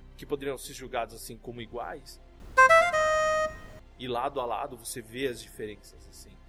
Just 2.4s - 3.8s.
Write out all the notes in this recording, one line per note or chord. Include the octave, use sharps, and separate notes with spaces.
C5
E5
F5
D#5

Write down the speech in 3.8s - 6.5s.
e lado a lado você vê as diferenças assim.